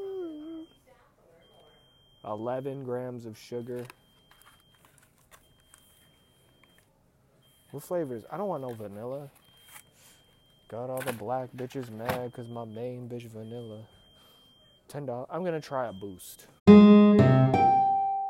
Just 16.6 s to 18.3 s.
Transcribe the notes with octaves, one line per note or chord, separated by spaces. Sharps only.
G#3
C3
G5